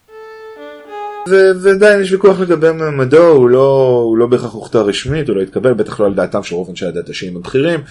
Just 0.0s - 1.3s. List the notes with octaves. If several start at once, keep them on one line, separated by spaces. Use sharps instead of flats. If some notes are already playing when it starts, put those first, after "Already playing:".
A4
D4
G#4